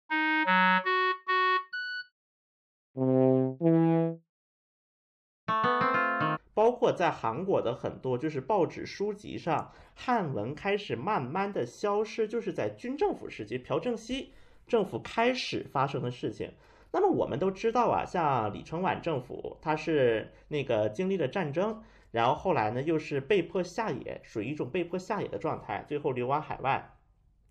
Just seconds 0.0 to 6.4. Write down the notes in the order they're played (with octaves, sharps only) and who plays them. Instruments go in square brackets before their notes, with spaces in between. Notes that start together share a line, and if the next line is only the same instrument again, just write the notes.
[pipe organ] D#4
F#3
F#4
F#4
F#6
[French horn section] C3
E3
[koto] A3
B3
C4
F4
D#3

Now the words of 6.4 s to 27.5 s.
包括在韩国的很多就是报纸书籍上，汉文开始慢慢的消失，就是在军政府时期，朴正熙政府开始发生的事情。那么我们都知道啊，像李承晚政府，他是那个经历了战争，然后后来呢又是被迫下野，属于一种被迫下野的状态，最后流亡海外。